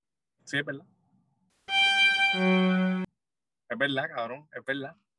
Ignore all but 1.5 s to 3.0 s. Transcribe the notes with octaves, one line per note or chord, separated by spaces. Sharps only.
G5
F#3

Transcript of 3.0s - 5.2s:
Es verdad, cabrón, es verdad.